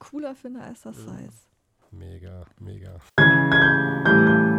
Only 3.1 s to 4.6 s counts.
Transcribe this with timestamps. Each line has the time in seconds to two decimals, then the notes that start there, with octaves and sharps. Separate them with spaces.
3.18 C#3 E3 G#3 G#6
3.52 G#6
3.62 G6
4.05 A2 E3 G3 G6
4.27 G6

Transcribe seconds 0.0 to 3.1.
cooler finde als das Size. Mega, mega.